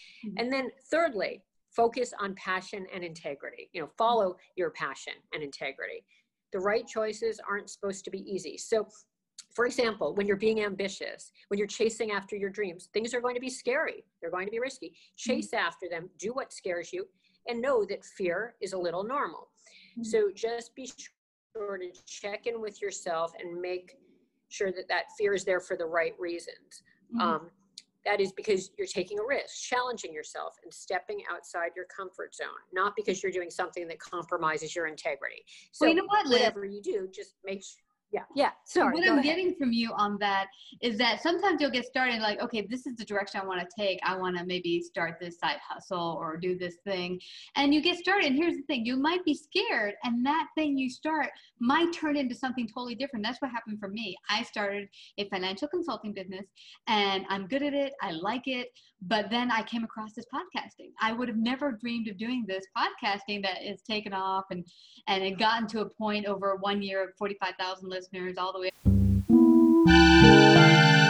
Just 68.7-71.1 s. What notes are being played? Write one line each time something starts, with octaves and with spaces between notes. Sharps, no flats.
C#2 G2 G3
A#3 B3 E4
C#2 F3 G5 A5 F#6
C#3 G#3 A#4
D#3 F5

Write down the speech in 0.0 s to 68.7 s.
Mm-hmm. And then thirdly, focus on passion and integrity. You know, follow your passion and integrity. The right choices aren't supposed to be easy. So for example, when you're being ambitious, when you're chasing after your dreams, things are going to be scary. They're going to be risky. Chase mm-hmm. after them, do what scares you, and know that fear is a little normal. Mm-hmm. So just be sure to check in with yourself and make sure that that fear is there for the right reasons. Mm-hmm. Um, that is because you're taking a risk, challenging yourself, and stepping outside your comfort zone, not because you're doing something that compromises your integrity. So, well, you know what, Liz? whatever you do, just make sure yeah. Yeah. Sorry what i'm ahead. getting from you on that is that sometimes you'll get started like okay this is the direction i want to take. I want to maybe start this side hustle or do this thing. And you get started and here's the thing you might be scared and that thing you start might turn into something totally different. That's what happened for me. I started a financial consulting business and i'm good at it i like it but then i came across this podcasting. I would have never dreamed of doing this podcasting that is taken off and and it gotten to a point over one year of 45000 listeners, all the way